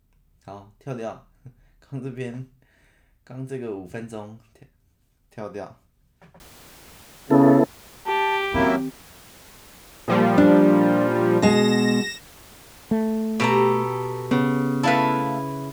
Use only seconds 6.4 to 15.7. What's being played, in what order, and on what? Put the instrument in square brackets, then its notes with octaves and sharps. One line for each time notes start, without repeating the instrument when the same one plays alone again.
[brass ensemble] C#3 [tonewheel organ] B3 E4 A4
[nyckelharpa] G4 [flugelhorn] A5
[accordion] F#2 A#3 E4 [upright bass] D#3 C4 [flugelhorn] F#3
[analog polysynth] A#2 F3 G3
[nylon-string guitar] D4
[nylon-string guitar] B2 G#3 [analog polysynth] A#6 E7
[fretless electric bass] A3
[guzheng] B2 [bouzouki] G4 A4 A#5
[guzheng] C#3 [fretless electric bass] B3
[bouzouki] A3 F5 A5 [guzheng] E4 B4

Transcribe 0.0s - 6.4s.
好，跳掉，刚这边，刚这个五分钟跳跳掉，